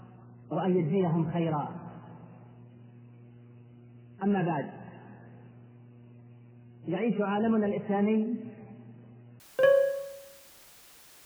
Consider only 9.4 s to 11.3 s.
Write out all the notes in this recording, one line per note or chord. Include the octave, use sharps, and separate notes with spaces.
C5 C#5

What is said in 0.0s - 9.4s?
وأن يجزيهم خيرا. أما بعد يعيش عالمنا الإسلامي